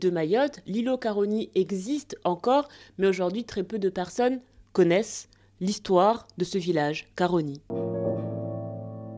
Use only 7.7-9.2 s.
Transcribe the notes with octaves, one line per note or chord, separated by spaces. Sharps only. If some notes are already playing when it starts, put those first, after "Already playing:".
Already playing: A2 F3 A#3 C#4
C#5
A2 E3 A3 C4 D5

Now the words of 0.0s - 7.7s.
de Mayotte. L'îlot Caroni existe encore, mais aujourd'hui très peu de personnes connaissent l'histoire de ce village, Caroni.